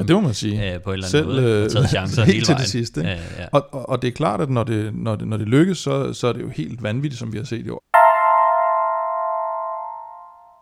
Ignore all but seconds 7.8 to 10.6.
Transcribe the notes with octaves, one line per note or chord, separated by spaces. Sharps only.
E5 F5 A5 A#5 C6